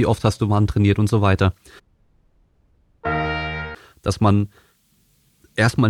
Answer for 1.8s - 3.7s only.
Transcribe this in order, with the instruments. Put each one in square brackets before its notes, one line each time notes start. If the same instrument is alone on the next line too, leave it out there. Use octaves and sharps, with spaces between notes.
[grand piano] D#2 [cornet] A#4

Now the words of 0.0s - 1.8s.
Wie oft hast du mal trainiert und so weiter?